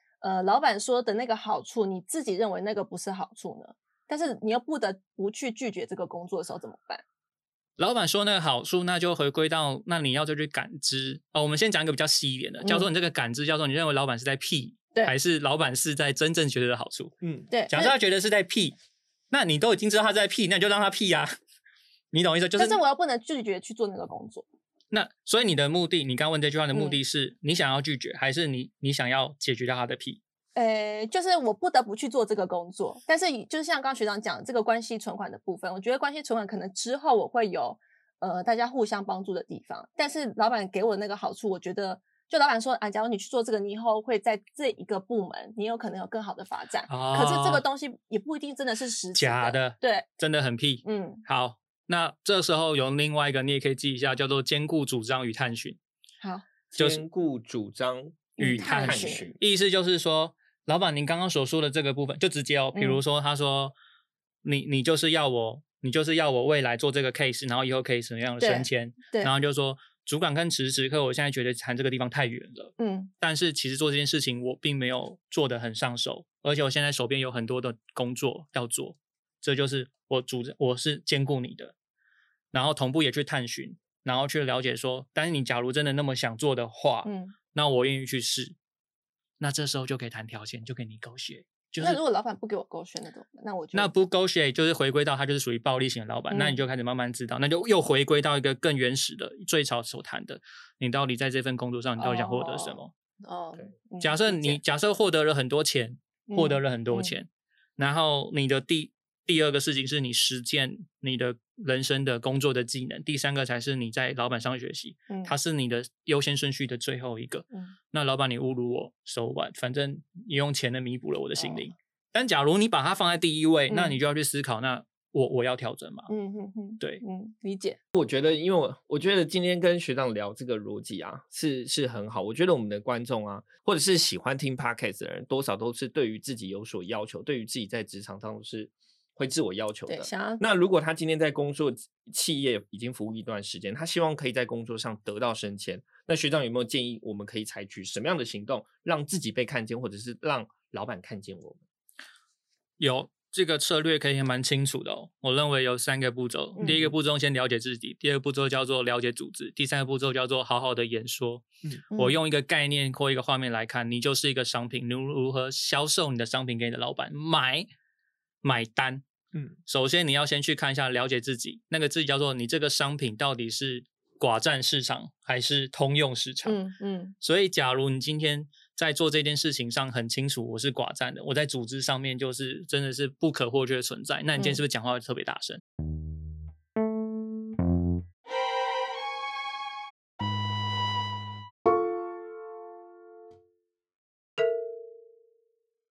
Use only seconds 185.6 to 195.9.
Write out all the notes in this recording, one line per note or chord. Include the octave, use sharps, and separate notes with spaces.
D#2
A3
F2
A#4 C5 G5 B5
G#5 C#6
G#2 B5
F4 A4 F5 C#6
A4 A#4 E5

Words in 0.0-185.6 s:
呃老板说的那个好处，你自己认为那个不是好处呢？但是你又不得不去拒绝这个工作的时候怎么办？老板说那个好处，那就回归到那你要就去感知哦。我们先讲一个比较细一点的，叫做你这个感知，叫做你认为老板是在屁，对还是老板是在真正觉得的好处？嗯，对。假设他觉得是在屁，那你都已经知道他在屁，那你就让他屁呀。你懂意思？就是，但是我又不能拒绝去做那个工作。那所以你的目的，你刚问这句话的目的是你想要拒绝，还是你你想要解决掉他的屁？呃，就是我不得不去做这个工作，但是就是像刚学长讲这个关系存款的部分，我觉得关系存款可能之后我会有呃大家互相帮助的地方，但是老板给我的那个好处，我觉得就老板说啊，假如你去做这个，你以后会在这一个部门，你有可能有更好的发展。可是这个东西也不一定真的是实假的，对，真的很屁。嗯，好，那这时候有另外一个你也可以记一下，叫做兼顾主张与探寻。好，兼顾主张与探寻，意思就是说。老板，您刚刚所说的这个部分，就直接哦，比如说他说，你你就是要我，你就是要我未来做这个 case，然后以后可以什么样的升迁，对，然后就说 主管跟此时此刻，我现在觉得谈这个地方太远了，嗯，但是其实做这件事情我并没有做得很上手，而且我现在手边有很多的工作要做，这就是我主我是兼顾你的，然后同步也去探寻，然后去了解说，但是你假如真的那么想做的话，嗯，那我愿意去试。那这时候就可以谈条件，就给你勾血。就是那如果老板不给我勾选那种，那我那不勾血就是回归到他就是属于暴力型的老板，那你就开始慢慢知道，那就又回归到一个更原始的最早所谈的，你到底在这份工作上你到底想获得什么？哦，假设你假设获得了很多钱，获得了很多钱，然后你的第。第二个事情是你实践你的人生的工作的技能，第三个才是你在老板上学习，嗯，它是你的优先顺序的最后一个，嗯，那老板你侮辱我手腕，反正你用钱的弥补了我的心灵，但假如你把它放在第一位，那你就要去思考，那我我要调整嘛，嗯嗯嗯，对，嗯，理解。我觉得，因为我我觉得今天跟学长聊这个逻辑啊，是是很好。我觉得我们的观众啊，或者是喜欢听 podcast 的人，多少都是对于自己有所要求，对于自己在职场上是。会自我要求的。那如果他今天在工作企业已经服务一段时间，他希望可以在工作上得到升迁，那学长有没有建议，我们可以采取什么样的行动，让自己被看见，或者是让老板看见我们？有，这个策略可以蛮清楚的哦。我认为有三个步骤：第一个步骤先了解自己；第二个步骤叫做了解组织；第三个步骤叫做好好的演说。嗯，我用一个概念或一个画面来看，你就是一个商品，你如何销售你的商品给你的老板买买单？嗯，首先你要先去看一下了解自己，那个自己叫做你这个商品到底是寡占市场还是通用市场？嗯嗯。所以，假如你今天在做这件事情上很清楚，我是寡占的，我在组织上面就是真的是不可或缺的存在，那你今天是不是讲话会特别大声？